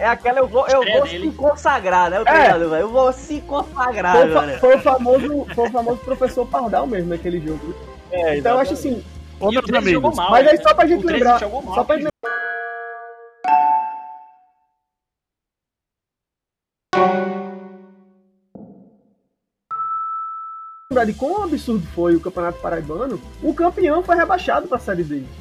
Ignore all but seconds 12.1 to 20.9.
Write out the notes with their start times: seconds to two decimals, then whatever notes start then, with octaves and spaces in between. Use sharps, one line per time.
12.23 A#4 F5 D6 F#6 G#6
13.44 F#5 A5
16.93 F#3 G3 F#4
19.71 E6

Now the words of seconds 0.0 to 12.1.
é aquela, eu vou, eu vou dele. se consagrar, né? O treinador, velho. Eu vou se consagrar, Foi, velho. foi o famoso, foi o famoso professor Pardal mesmo naquele jogo. É, Então eu acho assim, Ô, E meus o 13 jogou amigos, mal, mas aí né? só pra gente 13 lembrar, mal, só pra gente né?